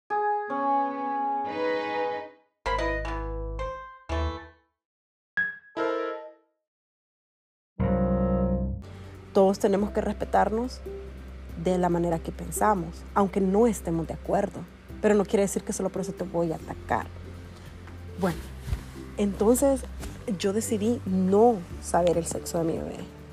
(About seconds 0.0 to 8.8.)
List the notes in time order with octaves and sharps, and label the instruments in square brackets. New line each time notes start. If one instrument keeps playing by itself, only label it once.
[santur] G#4
[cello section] B3 [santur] C#4
[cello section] D#4 B4 D#5
[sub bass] G#1 [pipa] A#3 C5 B5
[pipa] E4 B4 D#5
E3 B3
C5
[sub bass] D#2 [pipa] E3 A3
[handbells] G#6
[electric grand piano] E4 A#4 C5 [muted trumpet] A4 [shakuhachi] D#5
[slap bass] C2 G2 [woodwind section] D#3 F3 F#3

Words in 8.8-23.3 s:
Todos tenemos que respetarnos de la manera que pensamos, aunque no estemos de acuerdo. Pero no quiere decir que solo por eso te voy a atacar. Bueno, entonces yo decidí no saber el sexo de mi bebé.